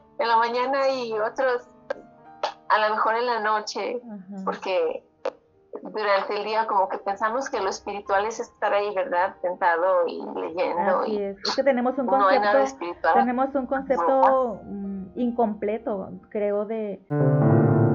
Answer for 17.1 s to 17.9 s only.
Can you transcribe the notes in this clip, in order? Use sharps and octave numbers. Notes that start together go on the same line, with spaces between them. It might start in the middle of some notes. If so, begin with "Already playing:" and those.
Already playing: D3
C3
A2
A#2
A2